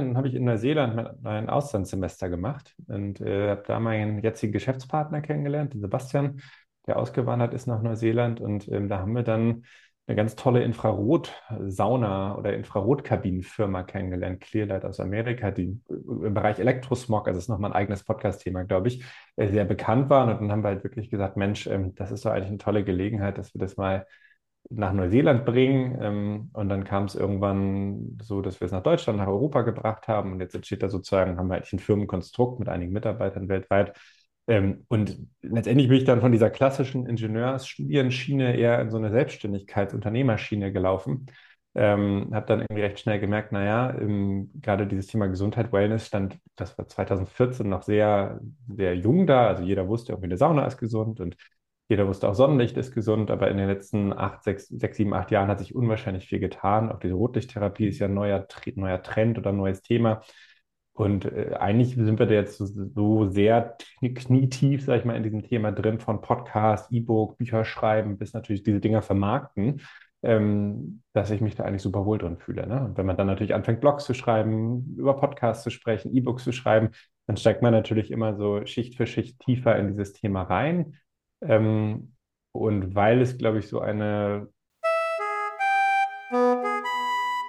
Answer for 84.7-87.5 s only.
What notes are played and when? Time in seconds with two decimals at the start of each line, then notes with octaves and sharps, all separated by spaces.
84.84 E5
85.20 G#4
85.60 G5
86.32 B3
86.63 G#4
86.84 B5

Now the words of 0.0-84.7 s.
Und dann habe ich in Neuseeland mein, Auslandssemester gemacht und äh, habe da meinen jetzigen Geschäftspartner kennengelernt, den Sebastian der ausgewandert ist nach Neuseeland. Und ähm, da haben wir dann eine ganz tolle Infrarot-Sauna oder Infrarotkabinenfirma kennengelernt, Clearlight aus Amerika, die im Bereich Elektrosmog, also ist nochmal ein eigenes Podcast-Thema, glaube ich, äh, sehr bekannt waren. Und dann haben wir halt wirklich gesagt, Mensch, ähm, das ist doch eigentlich eine tolle Gelegenheit, dass wir das mal nach Neuseeland bringen. Ähm, und dann kam es irgendwann so, dass wir es nach Deutschland, nach Europa gebracht haben. Und jetzt entsteht da sozusagen, haben wir eigentlich ein Firmenkonstrukt mit einigen Mitarbeitern weltweit, ähm, und letztendlich bin ich dann von dieser klassischen Ingenieursstudienschiene eher in so eine Selbstständigkeitsunternehmerschiene gelaufen. Ähm, habe dann irgendwie recht schnell gemerkt, naja, im, gerade dieses Thema Gesundheit, Wellness stand, das war 2014 noch sehr, sehr jung da. Also jeder wusste irgendwie, eine Sauna ist gesund und jeder wusste auch Sonnenlicht ist gesund, aber in den letzten acht, sechs, sechs, sieben, acht Jahren hat sich unwahrscheinlich viel getan. Auch diese Rotlichttherapie ist ja ein neuer, neuer Trend oder ein neues Thema. Und äh, eigentlich sind wir da jetzt so, sehr knietief, sag ich mal, in diesem Thema drin, von Podcast, E-Book, Bücher schreiben, bis natürlich diese Dinger vermarkten, ähm, dass ich mich da eigentlich super wohl drin fühle. Ne? Und wenn man dann natürlich anfängt, Blogs zu schreiben, über Podcasts zu sprechen, E-Books zu schreiben, dann steigt man natürlich immer so Schicht für Schicht tiefer in dieses Thema rein. Ähm, und weil es, glaube ich, so eine